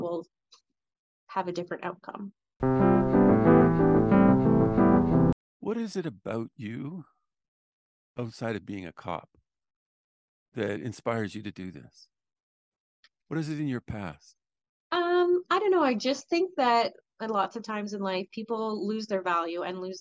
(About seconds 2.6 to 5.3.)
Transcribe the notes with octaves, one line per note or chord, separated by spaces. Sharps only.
C3
G3 C4 F4
C3
G3 B3 D4 G4
A2
E3 B3 E4 G4
E3
B3 D4 G4
A2
G3 C4
C3
E3 A3
A2
G3 B3 E4 G4
E2
C3 E3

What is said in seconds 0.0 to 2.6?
will have a different outcome.